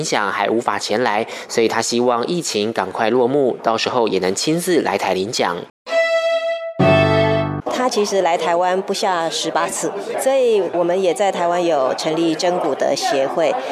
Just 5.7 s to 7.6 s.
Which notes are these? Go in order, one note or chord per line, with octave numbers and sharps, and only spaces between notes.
E5
G1 F#4 A4 E5